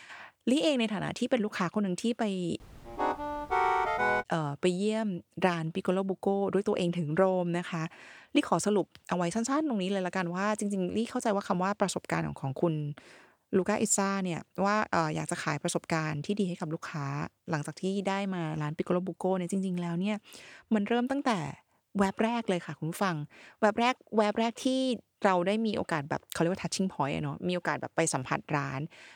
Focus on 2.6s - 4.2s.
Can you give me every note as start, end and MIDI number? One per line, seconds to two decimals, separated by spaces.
2.84 2.95 46
2.98 3.11 60
2.98 3.11 62
2.98 3.11 63
2.98 3.11 66
2.98 3.11 68
3.18 3.44 62
3.51 3.84 66
3.51 3.84 67
3.51 3.84 69
3.51 3.84 70
3.51 3.84 78
3.86 3.96 69
3.86 3.96 75
3.86 3.96 77
3.98 4.20 47
3.98 4.20 56
3.98 4.20 71
3.98 4.20 78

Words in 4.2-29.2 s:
ไปเยี่ยมร้านปิโกโลบุโกด้วยตัวเองถึงโรมนะคะลี่ขอสรุปเอาไว้สั้นๆ ตรงนี้เลยละกันว่า จริงๆลี่เข้าใจว่าคำว่าประสบการณ์ของของคุณลูก้าอิซ่าเนี่ยว่าออยากจะขายประสบการณ์ที่ดีให้กับลูกค้าหลังจากที่ได้มาร้านปิโกโลบุโกเนี่ยจริง ๆ แล้วเนี่ยมันเริ่มตั้งแต่แวบแรกเลยค่ะคุณผู้ฟังแวบแรกแวบแรกที่ เราได้มีโอกาสแบบเขาเรียกว่า touching point เนาะมีโอกาสแบบไปสัมผัสร้าน